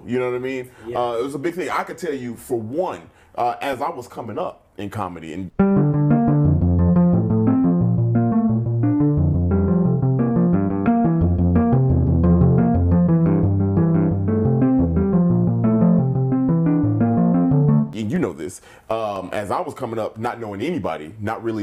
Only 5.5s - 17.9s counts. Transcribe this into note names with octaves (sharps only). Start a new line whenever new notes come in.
G3
D3
D3
A#3
D3
F2
F2
F3
F3
A2
A2
C4
F3
A#2
A#2
A#3
A3
A#2
A#2
D4
D3
F2
F2
G3
F3
C3
C3
A#3
F3
G2
G2
A#3
E3
F2
F2
A#3
C3
E2
E2
F3
C3
A#3
F2
F3
E3
G2
G2
G3
E3
G2
G2
A3
C3
C4
E2
G3
F3
A#2
A#2
A3
F3
C3
C3
C4
E3
D4
A2
A#3
F3
C4
D3
A3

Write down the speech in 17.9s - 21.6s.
and you know this, um, as I was coming up, not knowing anybody, not really